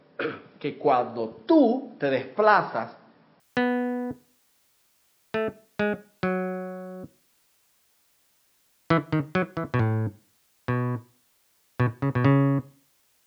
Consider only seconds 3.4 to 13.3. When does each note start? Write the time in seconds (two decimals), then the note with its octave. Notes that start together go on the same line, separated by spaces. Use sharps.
3.57 B3
5.34 A3
5.79 G#3
6.23 F#3
8.90 E3
9.12 D#3
9.35 F#3
9.57 E3
9.74 B2
9.79 A2
10.68 B2
11.80 B2
12.02 C#3
12.15 B2
12.24 C#3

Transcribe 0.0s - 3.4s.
que cuando tú te desplazas